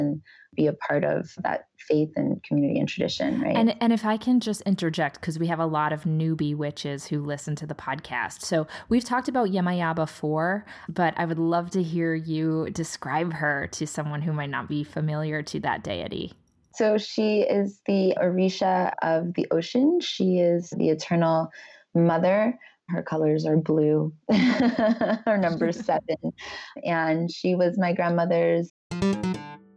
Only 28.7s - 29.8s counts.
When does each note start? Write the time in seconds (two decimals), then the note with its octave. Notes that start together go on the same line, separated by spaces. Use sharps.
28.91 F3
29.02 G3
29.13 G#2
29.23 F#3
29.34 D3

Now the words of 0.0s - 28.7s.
and be a part of that faith and community and tradition, right? And and if I can just interject because we have a lot of newbie witches who listen to the podcast. So we've talked about Yemaya before, but I would love to hear you describe her to someone who might not be familiar to that deity. So she is the Orisha of the ocean. She is the eternal mother. Her colors are blue, her number seven. And she was my grandmother's